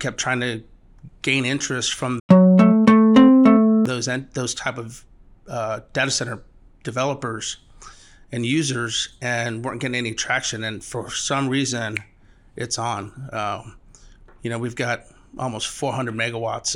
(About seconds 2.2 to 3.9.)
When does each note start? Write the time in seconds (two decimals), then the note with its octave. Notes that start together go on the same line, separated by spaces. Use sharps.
2.30 F#3
2.59 A3
2.87 A3
3.16 C4
3.45 A3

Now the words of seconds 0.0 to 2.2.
kept trying to gain interest from